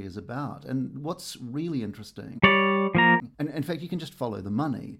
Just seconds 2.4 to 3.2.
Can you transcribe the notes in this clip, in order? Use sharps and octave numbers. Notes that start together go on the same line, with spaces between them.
G3 C#5 D5
F3 A#3 A#5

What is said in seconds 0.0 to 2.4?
is about. And what's really interesting